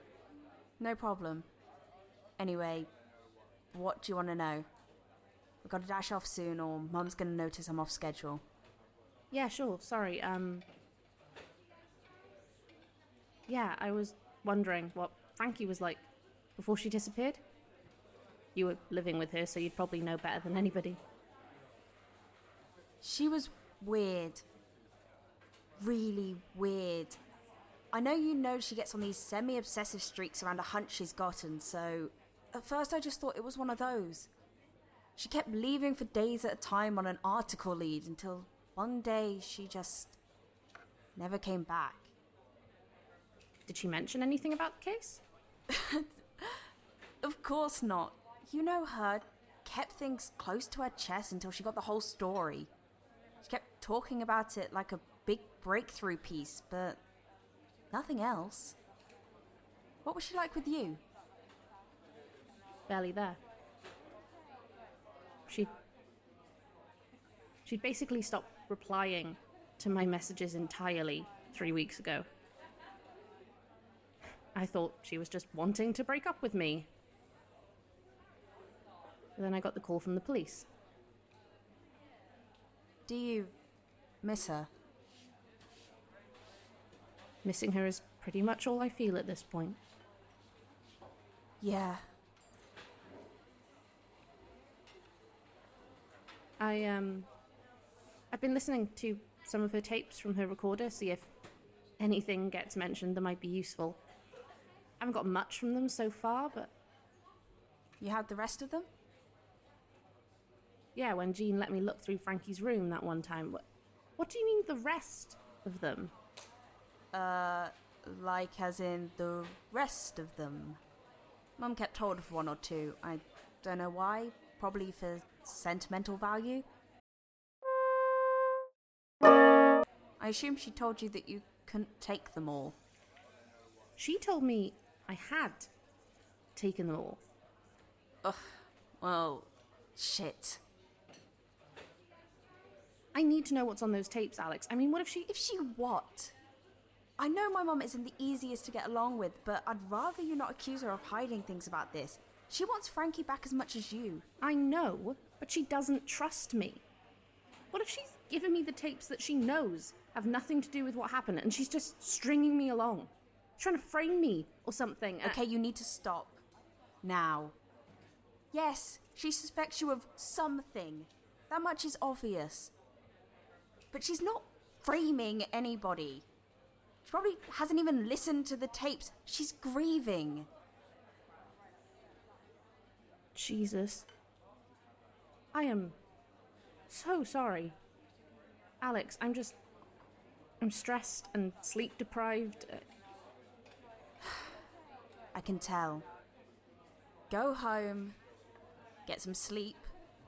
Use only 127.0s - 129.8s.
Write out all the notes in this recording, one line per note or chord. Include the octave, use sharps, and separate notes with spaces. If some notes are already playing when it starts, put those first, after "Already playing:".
C5
A#3 C#4 D5 D#5